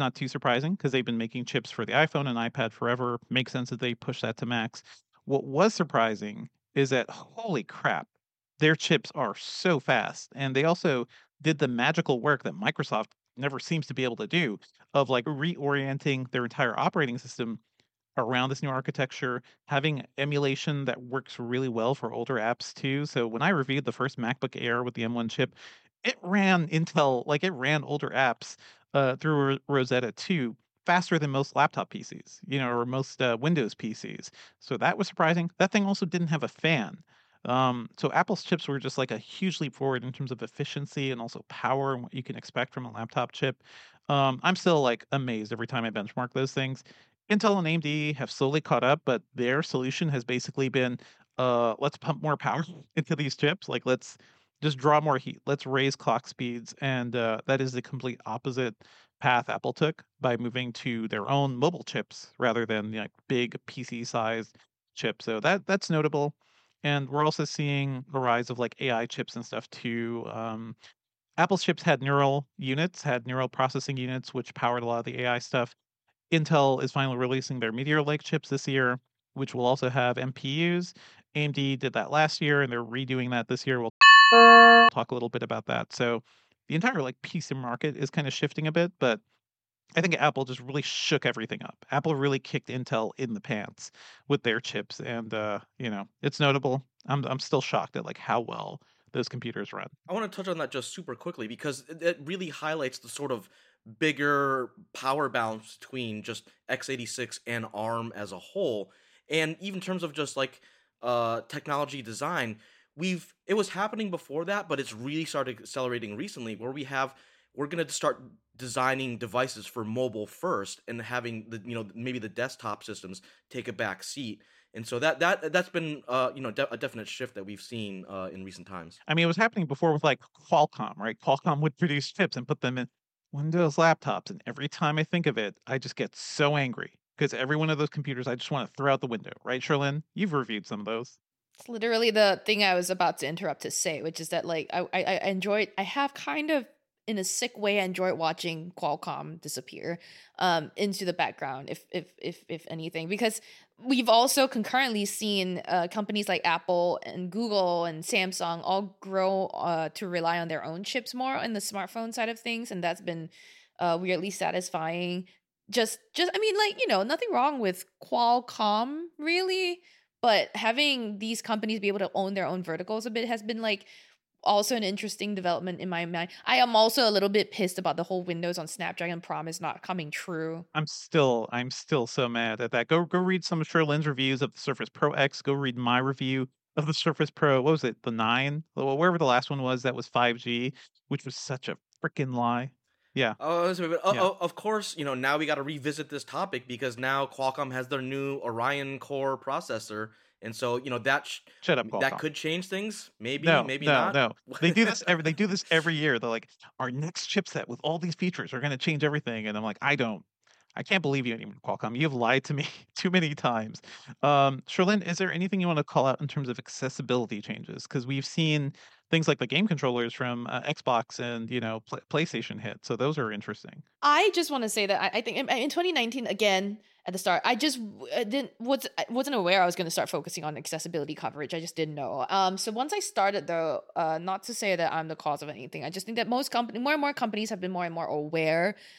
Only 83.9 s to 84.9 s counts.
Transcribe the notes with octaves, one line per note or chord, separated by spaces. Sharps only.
C#6 A6 F#7
A#3